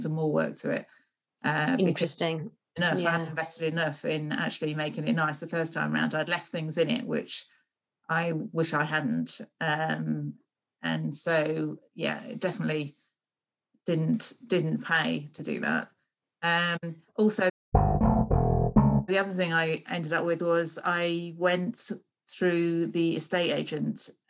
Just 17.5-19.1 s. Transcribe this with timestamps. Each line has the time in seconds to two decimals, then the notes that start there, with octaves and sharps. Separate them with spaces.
17.74 G1 D#2 G#2
18.01 F1 B1 A3
18.30 E1 D#2 B2
18.76 C2 C#3 G#3 A3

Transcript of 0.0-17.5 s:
some more work to it. Uh, Interesting. Enough, yeah. I hadn't invested enough in actually making it nice the first time around. I'd left things in it which I wish I hadn't. Um, and so yeah, it definitely didn't didn't pay to do that. Um, also,